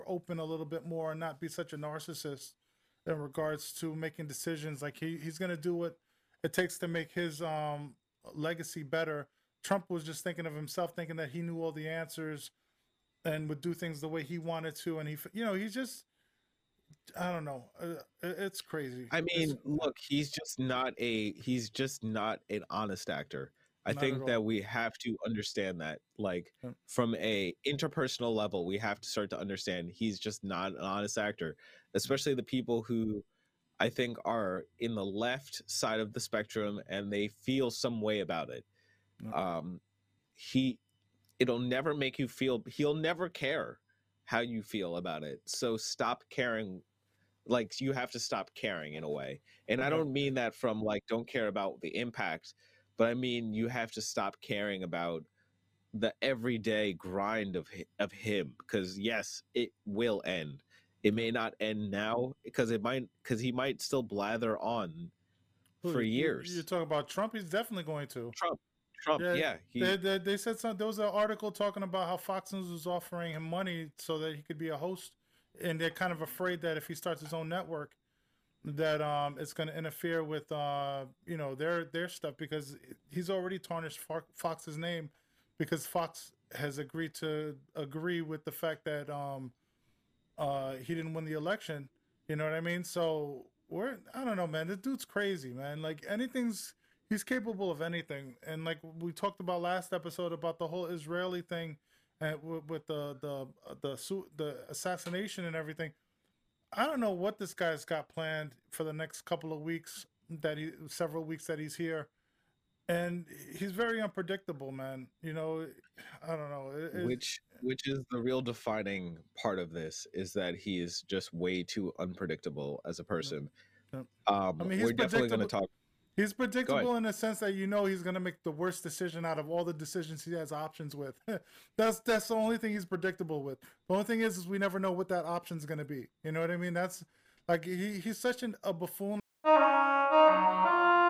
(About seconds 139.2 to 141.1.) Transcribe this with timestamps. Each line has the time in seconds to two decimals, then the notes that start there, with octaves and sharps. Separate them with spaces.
139.45 D#4
139.57 C#4
140.11 D#4
140.29 F#3
140.47 F#3
140.65 F4